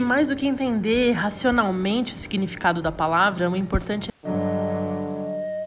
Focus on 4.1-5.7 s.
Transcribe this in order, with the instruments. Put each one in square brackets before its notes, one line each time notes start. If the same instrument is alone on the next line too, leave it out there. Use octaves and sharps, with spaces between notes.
[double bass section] G2 F#3 [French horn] D3 [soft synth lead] D#5